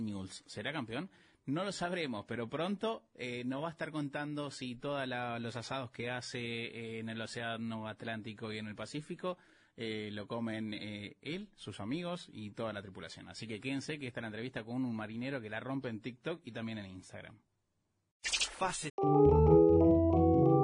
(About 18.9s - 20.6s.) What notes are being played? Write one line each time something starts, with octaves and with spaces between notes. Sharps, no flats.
G4
D3
G#4
D#2
A4
E3 G#4
F2
E4
F2
E3 F#4
C#3
G4